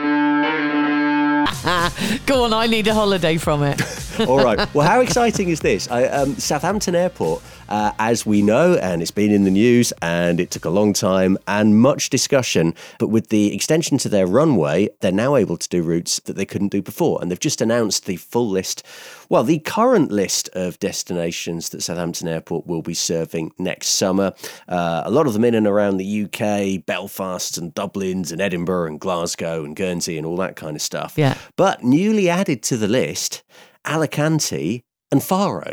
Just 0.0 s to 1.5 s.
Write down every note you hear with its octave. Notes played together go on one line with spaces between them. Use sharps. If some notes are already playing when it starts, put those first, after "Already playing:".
Already playing: D3
D#3
D3
D3
D3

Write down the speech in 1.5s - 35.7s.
Go on, I need a holiday from it. All right. Well, how exciting is this? I, um, Southampton Airport, uh, as we know, and it's been in the news, and it took a long time and much discussion. But with the extension to their runway, they're now able to do routes that they couldn't do before. And they've just announced the full list, well, the current list of destinations that Southampton Airport will be serving next summer. Uh, a lot of them in and around the UK, Belfast and Dublin's and Edinburgh and Glasgow and Guernsey and all that kind of stuff. Yeah. But newly added to the list, Alicante and Faro.